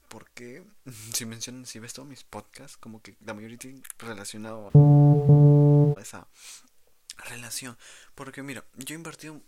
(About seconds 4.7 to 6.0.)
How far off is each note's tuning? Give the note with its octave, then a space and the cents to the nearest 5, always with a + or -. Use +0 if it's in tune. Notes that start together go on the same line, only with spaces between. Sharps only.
D3 -20
D3 -15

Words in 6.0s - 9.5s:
a esa relación. Porque mira, yo he invertido